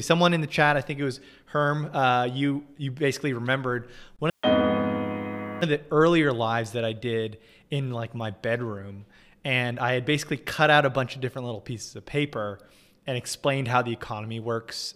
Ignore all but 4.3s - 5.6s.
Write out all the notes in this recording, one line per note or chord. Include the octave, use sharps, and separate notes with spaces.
F2 G#2 B3 D#5 G7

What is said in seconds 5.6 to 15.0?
of the earlier lives that I did in like my bedroom and I had basically cut out a bunch of different little pieces of paper and explained how the economy works.